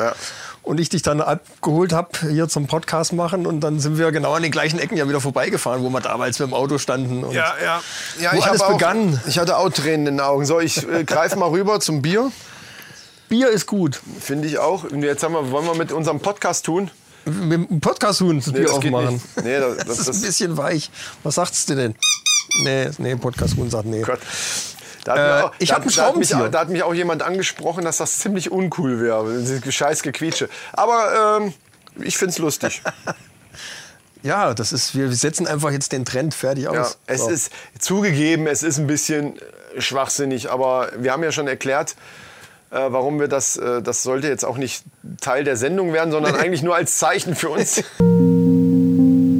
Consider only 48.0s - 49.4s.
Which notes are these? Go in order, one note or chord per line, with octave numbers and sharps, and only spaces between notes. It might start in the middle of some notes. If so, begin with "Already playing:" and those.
Already playing: A2 F3 A#4
C4
C4
C4
C4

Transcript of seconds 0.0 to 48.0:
Ja. Und ich dich dann abgeholt habe hier zum Podcast machen und dann sind wir genau an den gleichen Ecken ja wieder vorbeigefahren, wo wir damals mit dem Auto standen. Und ja. ja Wo ich alles auch, begann. Ich hatte auch Tränen in den Augen. So, ich äh, greife mal rüber zum Bier. Bier ist gut. Finde ich auch. Und jetzt haben wir, wollen wir mit unserem Podcast tun. Mit dem Podcast-Huhn Bier das geht aufmachen. Nee, das- das, das- ist ein bisschen weich. Was sagst du denn? Nee, nee, Podcast-Huhn sagt nee. Gott. Da hat Äh, auch, ich da- hab einen da hat mich, Schraubenzieher. da hat mich auch jemand angesprochen, dass das ziemlich uncool wäre. Scheiß Gequietsche. Aber ähm, ich find's lustig. Ja, das ist, wir setzen einfach jetzt den Trend fertig Ja, aus. es So. ist zugegeben, es ist ein bisschen äh, schwachsinnig, aber wir haben ja schon erklärt, äh, warum wir das, äh, das sollte jetzt auch nicht Teil der Sendung werden, sondern eigentlich nur als Zeichen für uns.